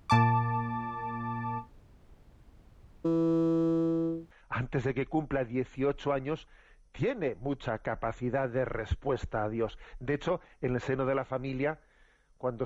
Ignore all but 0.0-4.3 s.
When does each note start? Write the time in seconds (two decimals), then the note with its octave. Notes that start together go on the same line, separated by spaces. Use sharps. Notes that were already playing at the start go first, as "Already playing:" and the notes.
0.10 A#2 A5 D6
3.05 E3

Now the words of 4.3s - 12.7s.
antes de que cumpla 18 años, tiene mucha capacidad de respuesta a Dios. De hecho, en el seno de la familia, cuando